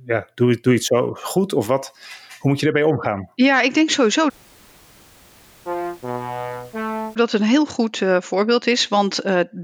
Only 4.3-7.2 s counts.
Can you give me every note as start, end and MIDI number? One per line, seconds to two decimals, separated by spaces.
5.66 5.90 53
6.03 6.66 47
6.74 7.07 57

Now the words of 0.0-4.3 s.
ja, doe, doe je het zo goed? Of wat? Hoe moet je daarbij omgaan? Ja, ik denk sowieso